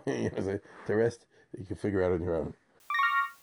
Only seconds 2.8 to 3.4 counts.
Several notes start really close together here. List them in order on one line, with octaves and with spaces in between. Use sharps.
D6 A#6 C#6 F6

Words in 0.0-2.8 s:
you know, the rest you can figure out on your own.